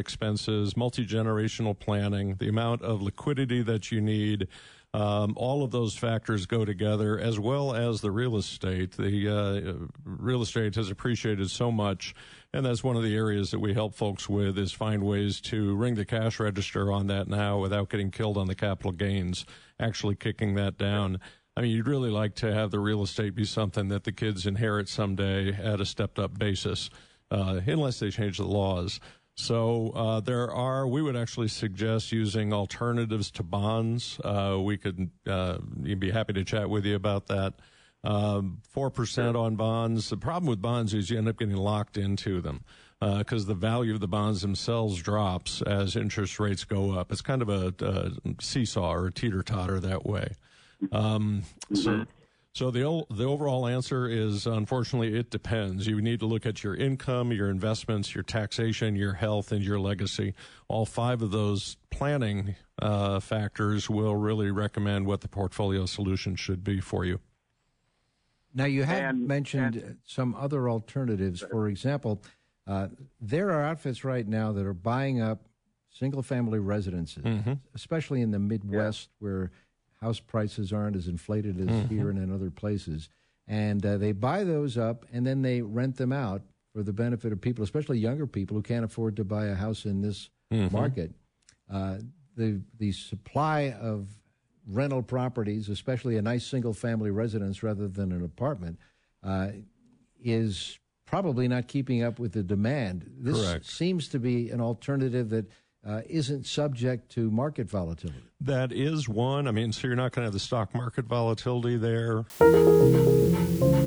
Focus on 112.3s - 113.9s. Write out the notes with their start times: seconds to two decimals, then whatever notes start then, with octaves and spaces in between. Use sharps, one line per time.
112.40 E2 E3 A#4
112.54 G#4
112.67 G#4
112.81 C2 C3 E3 A#4
112.95 A#4
113.07 G#4
113.21 F2 E3
113.61 C#2 C#3 E3 C5